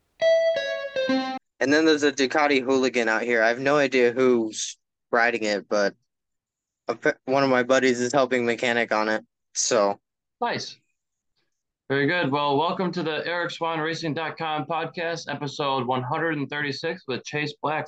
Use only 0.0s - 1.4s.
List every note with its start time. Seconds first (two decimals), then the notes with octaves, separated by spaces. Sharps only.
0.22 E5
0.56 C#5
0.96 C5
1.09 C4